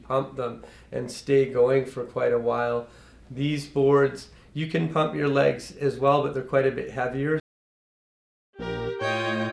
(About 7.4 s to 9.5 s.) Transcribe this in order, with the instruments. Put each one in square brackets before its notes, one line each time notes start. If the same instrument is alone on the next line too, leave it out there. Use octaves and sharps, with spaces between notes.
[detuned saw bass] A#1 [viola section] G4 A#4
[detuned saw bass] A2 [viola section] F4 D#5 G5 [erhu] C#5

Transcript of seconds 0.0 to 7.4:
pump them and stay going for quite a while. These boards, you can pump your legs as well, but they're quite a bit heavier,